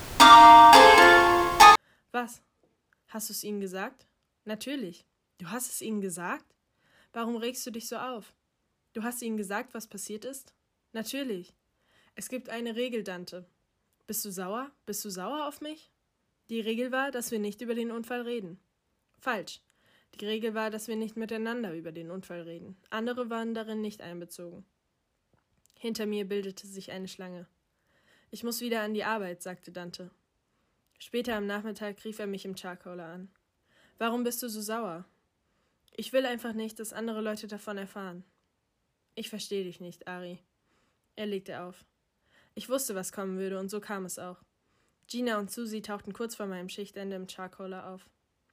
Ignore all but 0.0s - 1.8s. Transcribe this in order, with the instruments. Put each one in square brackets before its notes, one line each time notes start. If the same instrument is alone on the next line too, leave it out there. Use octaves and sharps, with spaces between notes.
[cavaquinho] D#4 F5 D6
G#4 A4 C5 G#5
F4 C#6
A4 G#5 C#6 D#6